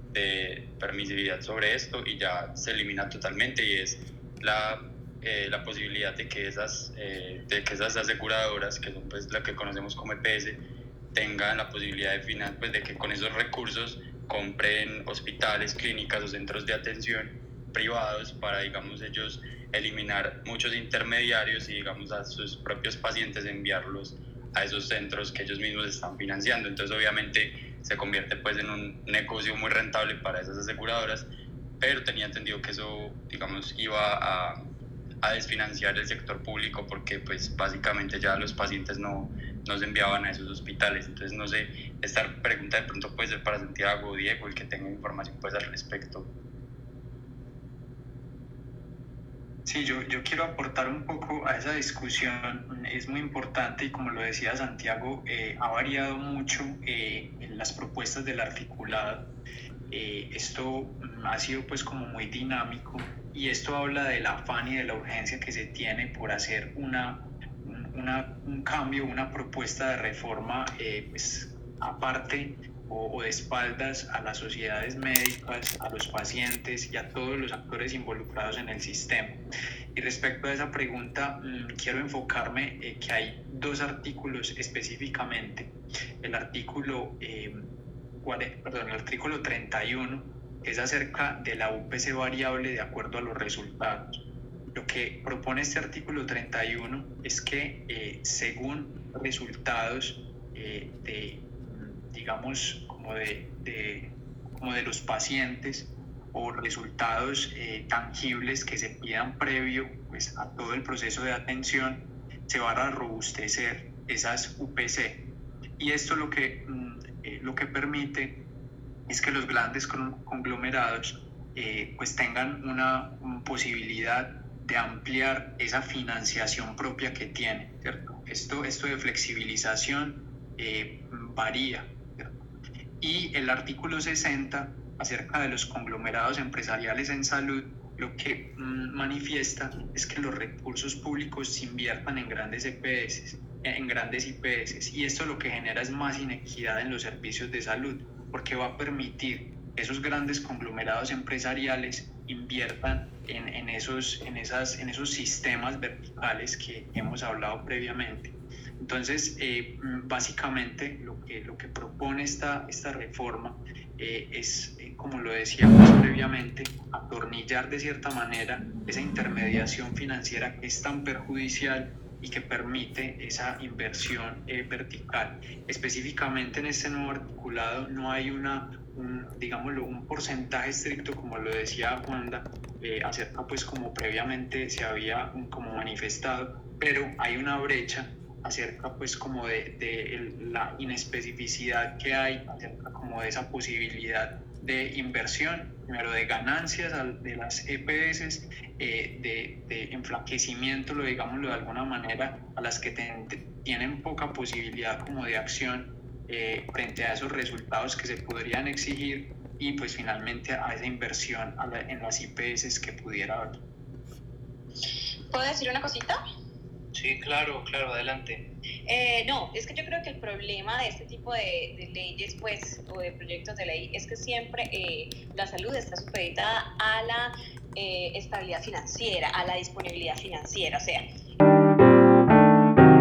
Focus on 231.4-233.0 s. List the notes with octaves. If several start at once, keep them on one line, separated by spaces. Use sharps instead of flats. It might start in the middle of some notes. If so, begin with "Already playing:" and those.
Already playing: D#3 G3 D4
A#2 G3 C4
D#3 A3 D4
C3 D#3 F#3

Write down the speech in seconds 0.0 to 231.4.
de permisividad sobre esto y ya se elimina totalmente y es la eh, la posibilidad de que esas, eh, de que esas aseguradoras, que son pues la que conocemos como EPS, tengan la posibilidad de, final, pues, de que con esos recursos compren hospitales, clínicas o centros de atención privados para, digamos, ellos eliminar muchos intermediarios y, digamos, a sus propios pacientes enviarlos a esos centros que ellos mismos están financiando. Entonces, obviamente, se convierte pues en un negocio muy rentable para esas aseguradoras, pero tenía entendido que eso, digamos, iba a desfinanciar el sector público porque pues básicamente ya los pacientes no, no se enviaban a esos hospitales. Entonces no sé, esta pregunta de pronto puede ser para Santiago o Diego, el que tenga información pues al respecto. Sí, yo, yo quiero aportar un poco a esa discusión. Es muy importante y como lo decía Santiago, eh, ha variado mucho eh, en las propuestas del articulado. Eh, esto ha sido pues como muy dinámico y esto habla del afán y de la urgencia que se tiene por hacer una, una un cambio, una propuesta de reforma eh, pues, aparte o, o, de espaldas a las sociedades médicas, a los pacientes y a todos los actores involucrados en el sistema. Y respecto a esa pregunta, mmm, quiero enfocarme eh, que hay dos artículos específicamente. El artículo, eh, perdón, el artículo 31 es acerca de la UPC variable de acuerdo a los resultados. Lo que propone este artículo 31 es que eh, según resultados eh, de, digamos, como de, de, como de los pacientes o resultados eh, tangibles que se pidan previo pues, a todo el proceso de atención, se van a robustecer esas UPC. Y esto lo que, mm, eh, lo que permite es que los grandes conglomerados eh, pues tengan una, posibilidad de ampliar esa financiación propia que tienen. Esto, esto de flexibilización eh, varía. Y el artículo 60 acerca de los conglomerados empresariales en salud lo que mm, manifiesta es que los recursos públicos se inviertan en grandes EPS, en grandes IPS, y esto lo que genera es más inequidad en los servicios de salud, porque va a permitir que esos grandes conglomerados empresariales inviertan en, esos, en, esas, en esos sistemas verticales que hemos hablado previamente. Entonces, eh, básicamente lo que, lo que propone esta, esta reforma eh, es, eh, como lo decíamos previamente, atornillar de cierta manera esa intermediación financiera que es tan perjudicial y que permite esa inversión vertical. Específicamente en este nuevo articulado no hay una, un, digámoslo, un porcentaje estricto, como lo decía Wanda, acerca pues como previamente se había como manifestado, pero hay una brecha acerca pues como de, la inespecificidad que hay, acerca como de esa posibilidad de inversión, primero de ganancias de las EPS, eh, de, enflaquecimiento, lo digámoslo de alguna manera, a las que tienen poca posibilidad como de acción eh, frente a esos resultados que se podrían exigir y pues finalmente a esa inversión en las IPS que pudiera haber. ¿Puedo decir una cosita? Sí, claro, claro, adelante. Eh, no, es que yo creo que el problema de este tipo de, leyes, pues, o de proyectos de ley, es que siempre eh, la salud está supeditada a la eh, estabilidad financiera, a la disponibilidad financiera. O sea,